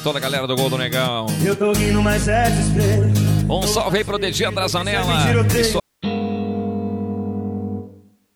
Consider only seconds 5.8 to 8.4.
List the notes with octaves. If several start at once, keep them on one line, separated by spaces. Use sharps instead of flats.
G2 G#3 A#3 B3